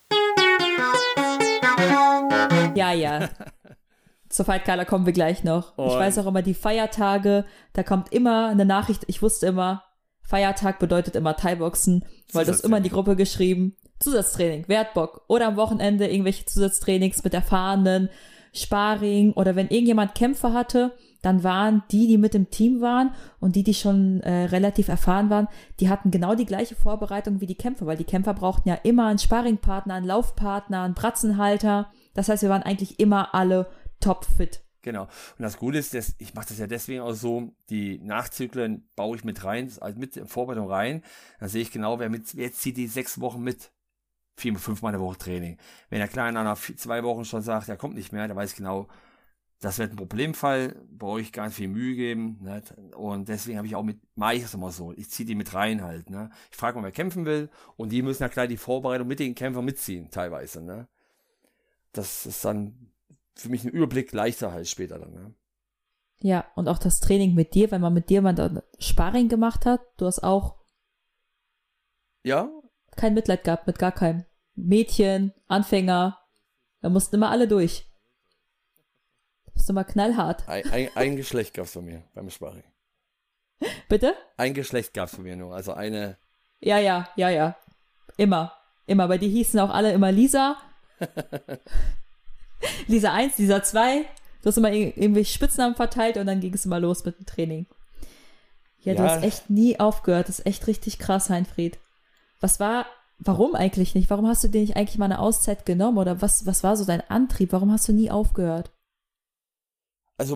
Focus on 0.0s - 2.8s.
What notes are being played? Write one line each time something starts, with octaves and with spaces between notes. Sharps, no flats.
G#4
F#4
F4
B3
B4
C#4
A4
B3
F3
C#4
G#2
E3